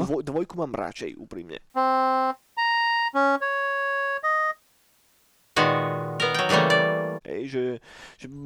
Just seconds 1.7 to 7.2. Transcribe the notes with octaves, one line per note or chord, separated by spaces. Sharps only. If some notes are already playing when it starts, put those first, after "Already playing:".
C4
A#5
C#4
C#5
D#5
A#2 D#3 G#3 B3 F#4
B3 A#4
F#3 G5
C#3 E3 G3 A3 A#3
D5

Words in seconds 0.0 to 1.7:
Dvoj, dvojku mám radšej úprimne.